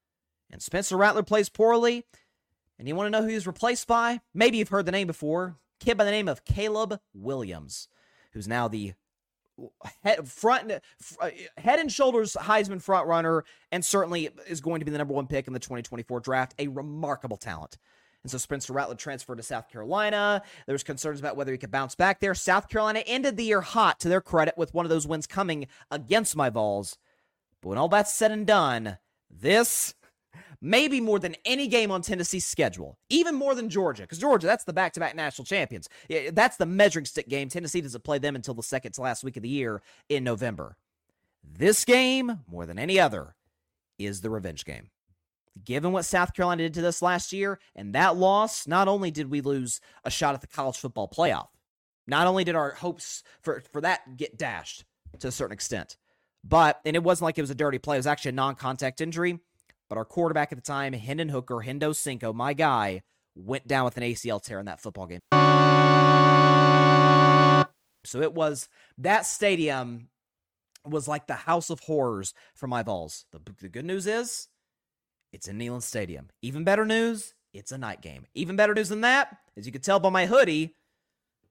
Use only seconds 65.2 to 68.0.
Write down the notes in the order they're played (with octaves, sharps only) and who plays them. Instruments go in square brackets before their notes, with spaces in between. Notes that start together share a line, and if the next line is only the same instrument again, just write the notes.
[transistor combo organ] D3 C#4 F#4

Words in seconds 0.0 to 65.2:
And Spencer Rattler plays poorly. And you want to know who he's replaced by? Maybe you've heard the name before kid by the name of Caleb Williams, who's now the head front head and shoulders Heisman front runner and certainly is going to be the number 1 pick in the 2024 draft a remarkable talent and so Spencer Rattler transferred to South Carolina. There was concerns about whether he could bounce back there. South Carolina ended the year hot to their credit with one of those wins coming against my Vols. But when all that's said and done, this maybe more than any game on Tennessee's schedule, even more than Georgia, because Georgia, that's the back to back national champions. That's the measuring stick game. Tennessee doesn't play them until the second to last week of the year in November. This game, more than any other, is the revenge game. Given what South Carolina did to us last year and that loss, not only did we lose a shot at the college football playoff, not only did our hopes for, for that get dashed to a certain extent, but, and it wasn't like it was a dirty play, it was actually a non contact injury. But our quarterback at the time, Hendon Hooker, Hendo Cinco, my guy, went down with an ACL tear in that football game.